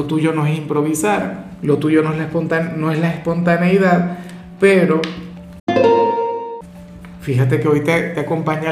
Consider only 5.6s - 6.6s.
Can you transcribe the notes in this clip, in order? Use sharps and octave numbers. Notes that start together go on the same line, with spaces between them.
F4
C5
A#4